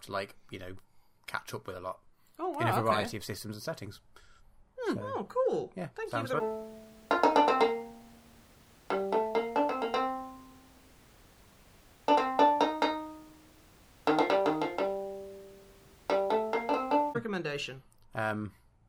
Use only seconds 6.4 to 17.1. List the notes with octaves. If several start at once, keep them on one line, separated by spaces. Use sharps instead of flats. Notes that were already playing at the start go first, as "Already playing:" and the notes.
Already playing: A3
F4
D#4
D4
C4
A#3
G3
A3
A#3
D4
C4
A#3
C4
D4
C4
D4
D#4
D#4
D#3
F3
G3
D#3
F3
G3
G3
A3
A#3
D4
C4
D4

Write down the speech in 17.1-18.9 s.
recommendation. Um,